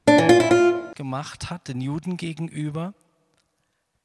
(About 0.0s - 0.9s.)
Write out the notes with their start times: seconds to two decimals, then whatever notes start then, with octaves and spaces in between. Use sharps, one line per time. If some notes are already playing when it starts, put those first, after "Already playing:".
0.07 D4
0.18 E3
0.29 F4
0.40 E4
0.51 F4